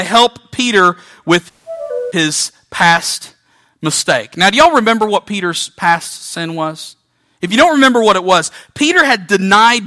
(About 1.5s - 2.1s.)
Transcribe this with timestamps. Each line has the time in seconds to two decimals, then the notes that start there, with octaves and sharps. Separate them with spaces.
1.67 E5
1.78 D5
1.90 B4